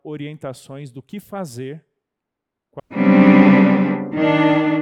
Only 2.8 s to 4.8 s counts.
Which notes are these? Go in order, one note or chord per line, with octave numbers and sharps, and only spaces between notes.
C#3 F#3 G3 B3 C4 D4
D#3 D4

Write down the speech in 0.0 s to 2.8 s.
orientações do que fazer com